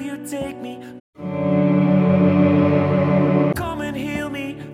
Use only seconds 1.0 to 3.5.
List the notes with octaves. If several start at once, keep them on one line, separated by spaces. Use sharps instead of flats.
F#2 D3 F#3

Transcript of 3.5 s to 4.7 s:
Come and heal me,